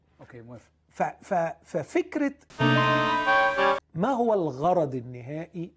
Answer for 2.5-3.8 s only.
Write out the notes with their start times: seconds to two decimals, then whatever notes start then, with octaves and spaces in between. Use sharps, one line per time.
2.60 C3 A3 A#3 D4 D#4
2.75 D#5 C6
3.07 B5
3.27 C#5 G5
3.58 G3 C#4 C#6 G#6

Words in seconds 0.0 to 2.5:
okay موافق. ففكرة